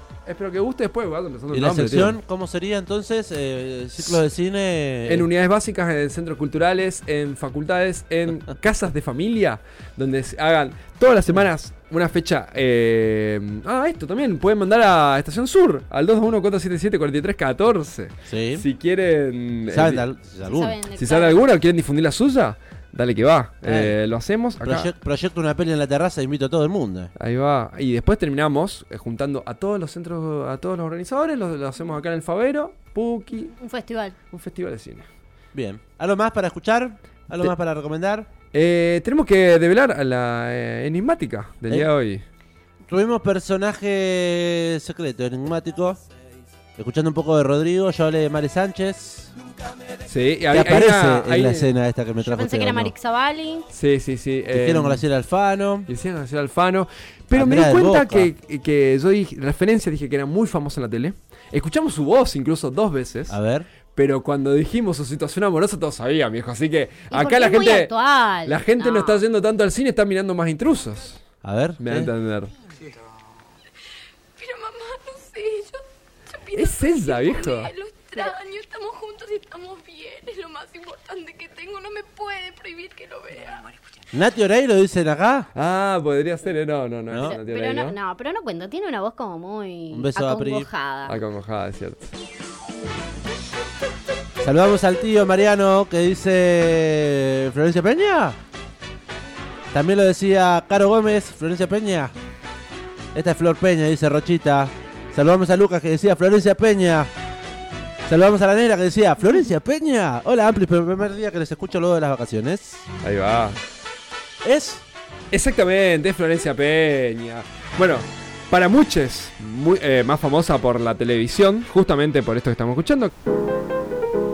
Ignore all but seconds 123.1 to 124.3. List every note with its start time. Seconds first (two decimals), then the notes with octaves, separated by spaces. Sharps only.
123.26 D#2 C#3 F3 G#3 B4
123.48 C5
123.70 C5
123.91 B4
124.02 A#4
124.13 C#3 F3 G#3 B4